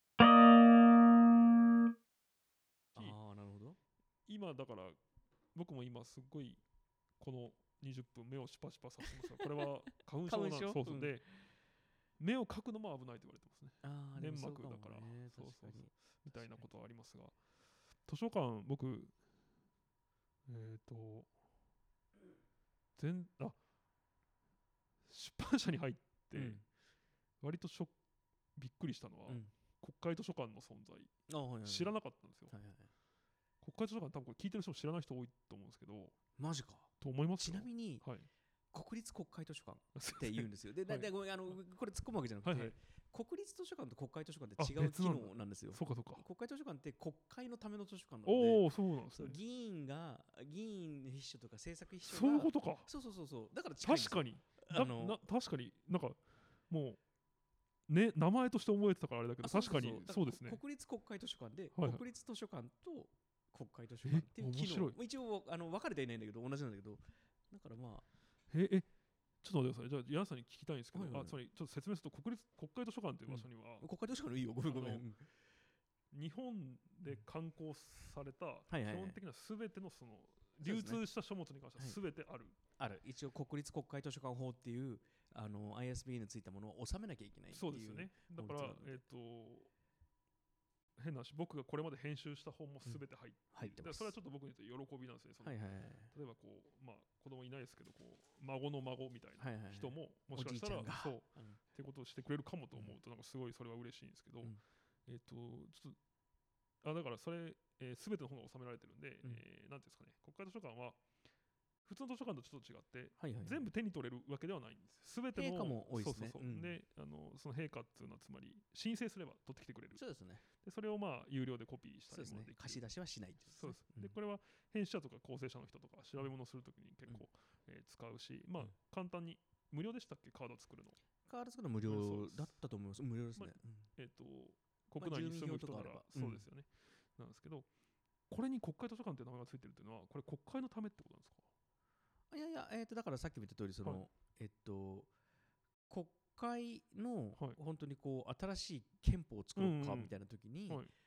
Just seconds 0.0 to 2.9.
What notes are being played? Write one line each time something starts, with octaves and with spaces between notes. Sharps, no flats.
A#3 D5 D#5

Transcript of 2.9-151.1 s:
ああ、なるほど。今だから僕も今すっごい この20分目をシパシパさせてますがこれは花粉症なん花粉症？そうそう。で、目をかくのも危ないと言われてますね。粘膜だから。もねそうそうそう。みたいなことはありますが図書館僕えっ、と全あ出版社に入って、うん。割とショックびっくりしたのは、うん。国会図書館の存在。あはいはいはい。知らなかったんですよ、はいはいはい。国会図書館多分これ聞いてる人も知らない人多いと思うんですけどマジか。と思いますちよなみにはい。国立国会図書館っって言うんですよ。で だはい。だごめんあのこれ突っ込むわけじゃなくて、はいはい。国立図書館と国会図書館って違あう機能なんですよ。そうかそうか。国会図書館って国会のための図書館なのおでおそうなんですね。議員が議員秘書とか政策秘書がそういうことか。そうそうそうそう。だから近い確かにあの確かになんかもうね名前として覚えてたからあれだけど確かにそうですね。国立国会図書館で、はいはい。国立図書館と国会図書館っていう機能。一応あの分かれてはいないんだけど同じなんだけど。だからまあ。ええちょっと待ってください。じゃあ皆さんに聞きたいんですけど、はいはいはい。あつまりちょっと説明すると国立国会図書館という場所には、国会図書館のいいよごめんごめん。日本で刊行された基本的なすべてのその流通した書物に関してはすべてある、ある。一応国立国会図書館法っていう あの ISB についたものを収めなきゃいけないっていうそうですよね。だからえっ、と変な話僕がこれまで編集した本も全て入って、入ってそれはちょっと僕にとって喜びなんですね。そのはいはいはい。例えばこうまあ子供いないですけどこう孫の孫みたいはいはいはない。人ももしかしたらそううん。ってことをしてくれるかもと思うとなんかすごいそれは嬉しいんですけど、うん。えっ、とちょっとあだからそれ、えー、全ての本が収められてるんで、うん。えーなんていうんですかね。国会図書館は普通の図書館とちょっと違ってはいはいはい。全部手に取れるわけではないんです。すべての陛下も多いですね。そうそうそう、うん。であのその陛下っていうのはつまり申請すれば取ってきてくれる。そうですね。でそれをまあ有料でコピーしたりもできる。貸し出しはしないっていそうです、ねでこれは編集者とか構成者の人とか調べ物をするときに結構、えー使うしまあうん。簡単に無料でしたっけ？カード作るの。カード作るの無料だったと思います。無料ですね。まうん。えっ、と国内に住む人ならそうですよね、なんですけどこれに国会図書館っていう名前がついてるっていうのはこれ国会のためってことなんですか？いやいや、えー、とだからさっきも言った通りその、はいえっと国会のはい本当にこう新しい憲法を作ろうかみたいな時に、はい